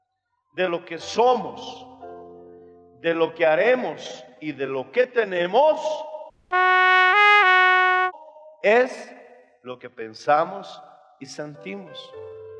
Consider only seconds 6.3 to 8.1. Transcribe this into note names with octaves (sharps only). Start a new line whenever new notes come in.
F#4
G#4
F#4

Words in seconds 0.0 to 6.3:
de lo que somos, de lo que haremos y de lo que tenemos